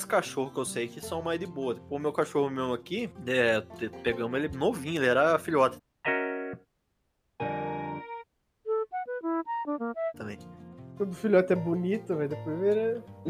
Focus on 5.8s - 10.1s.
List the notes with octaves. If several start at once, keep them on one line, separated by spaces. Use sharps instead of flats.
C#4 F#4 A#4 D#5 E5 A#5
F2 D3 G3 A#4 G#5
A4
F#5
B4
E4
A#5
D4
A#3
E5